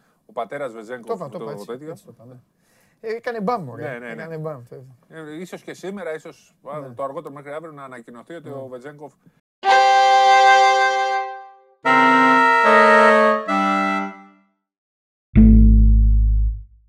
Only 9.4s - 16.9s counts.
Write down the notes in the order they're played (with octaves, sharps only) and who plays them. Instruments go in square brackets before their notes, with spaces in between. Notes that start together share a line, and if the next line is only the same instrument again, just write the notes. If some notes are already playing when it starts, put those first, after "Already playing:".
[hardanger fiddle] G4 C5
[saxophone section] C#3 E3 C4 [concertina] A#4 E5
[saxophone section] A3 C#5 D#5
[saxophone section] G3 D4 [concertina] E5
[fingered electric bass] G#1 A3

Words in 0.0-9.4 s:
ο πατέρας Βεζέγκο. Το είπα, το είπα, έτσι, έτσι το είπα, ναι. Ε, Έκανε μπαμ, ωραία. Ναι, ναι, ναι. Έκανε μπαμ. Ε, ίσως και σήμερα, ίσως Ναι. το αργότερο μέχρι αύριο να ανακοινωθεί ότι ο Βετζέγκοφ